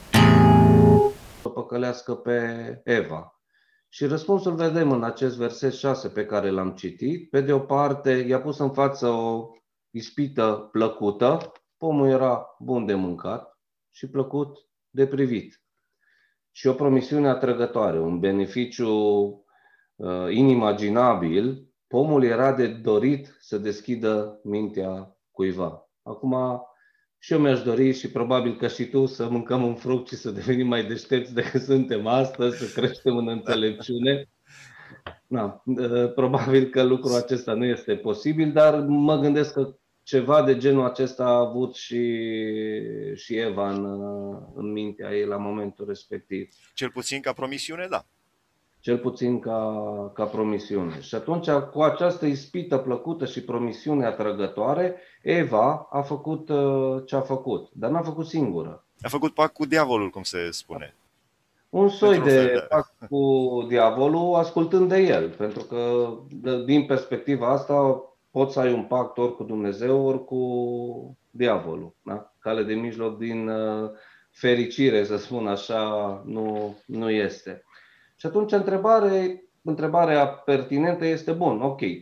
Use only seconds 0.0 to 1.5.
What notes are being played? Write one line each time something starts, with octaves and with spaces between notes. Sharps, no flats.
E2 A2 C3 G#4